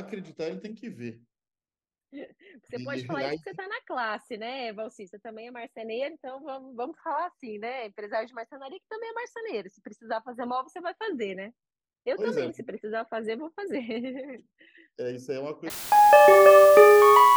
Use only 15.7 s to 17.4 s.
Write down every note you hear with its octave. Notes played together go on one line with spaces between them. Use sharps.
G#5
D5
G4
D5
G#4
C#6
B5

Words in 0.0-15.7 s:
acreditar, ele tem que ver. Você pode falar isso que você está na classe, né, Valci? Você também é marceneiro, então vamos, vamos falar assim, né? Empresário de marcenaria que também é marceneiro. Se precisar fazer móvel, você vai fazer, né? Eu pois também, é. se precisar fazer, vou fazer. É, isso aí é uma coisa